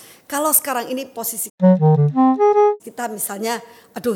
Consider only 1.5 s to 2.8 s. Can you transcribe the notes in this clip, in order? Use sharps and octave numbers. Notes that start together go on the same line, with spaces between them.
F#3
D#3
D3
C4
G#4
G#4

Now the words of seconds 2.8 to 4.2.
kita misalnya, aduh